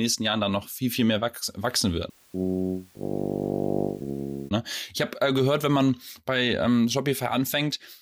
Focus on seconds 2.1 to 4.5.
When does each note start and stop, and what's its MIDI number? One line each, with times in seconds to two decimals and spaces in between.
2.35 2.75 42
2.98 3.94 31
4.01 4.46 37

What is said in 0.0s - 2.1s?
nächsten Jahren dann noch viel, viel mehr wachsen wird.